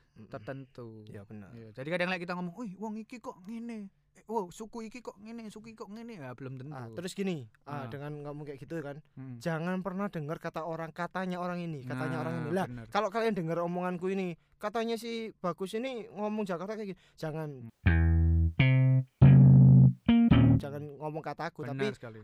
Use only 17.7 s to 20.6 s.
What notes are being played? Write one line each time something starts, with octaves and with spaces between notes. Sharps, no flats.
E2
C3
C3 F#3 A#3 B3
A#3
D#1 A#2 C4 C#4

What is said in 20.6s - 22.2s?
jangan ngomong kataku, Benar tapi sekali.